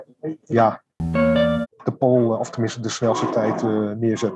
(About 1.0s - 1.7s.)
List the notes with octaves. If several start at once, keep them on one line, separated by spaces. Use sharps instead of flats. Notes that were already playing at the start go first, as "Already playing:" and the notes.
Already playing: E2
A#3 C#5
D5